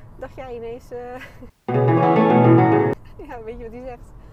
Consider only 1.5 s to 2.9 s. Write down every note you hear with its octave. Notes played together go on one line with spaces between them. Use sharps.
B2
C#3
E3
C#4
B3 E4
A3 C#4
B2
A2
F#3
C#3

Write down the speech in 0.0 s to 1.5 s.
Dacht jij ineens, uh,